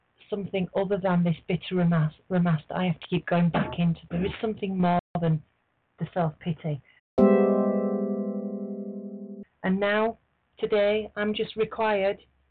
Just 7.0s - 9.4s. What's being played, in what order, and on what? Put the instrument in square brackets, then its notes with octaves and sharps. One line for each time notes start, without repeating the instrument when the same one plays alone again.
[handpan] G3 G#3 B3 G4 C5 E5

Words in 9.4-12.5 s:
And now, today, I'm just required